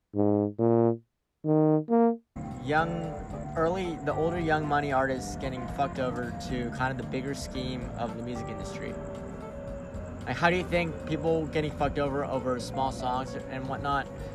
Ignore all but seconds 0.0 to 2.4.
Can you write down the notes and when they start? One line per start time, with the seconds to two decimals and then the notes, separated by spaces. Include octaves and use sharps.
0.15 G#2
0.59 A#2
1.46 D#3
1.90 A#3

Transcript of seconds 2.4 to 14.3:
young, early, the older Young Money artists getting fucked over to kind of the bigger scheme of the music industry? Like, how do you think people getting fucked over over small songs and whatnot